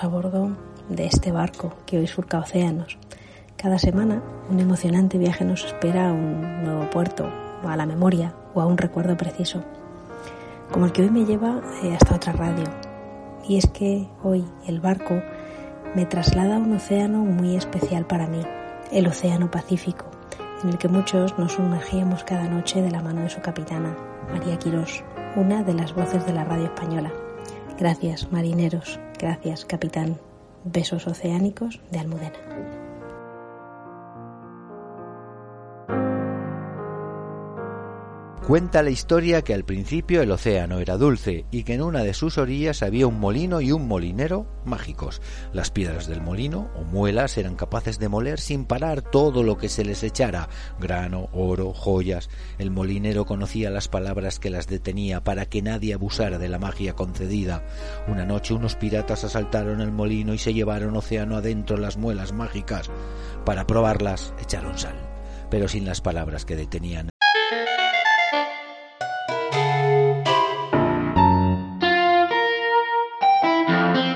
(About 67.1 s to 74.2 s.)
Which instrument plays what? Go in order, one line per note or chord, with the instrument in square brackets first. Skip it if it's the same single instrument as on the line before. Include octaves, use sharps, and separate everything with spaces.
[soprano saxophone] G#5
A4
A#3
F#5
F#5
F5
A5
F5
D4
[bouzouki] F#5
E4 A#4
[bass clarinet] C#3 [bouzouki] G#4 A4 [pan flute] F#5
[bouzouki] E4 G4 C5 [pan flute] B5
[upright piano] A#1 F2 D3
[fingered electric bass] F#2 [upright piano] A5 A#5
[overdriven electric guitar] F4
A#4
G5
E4
F2
C4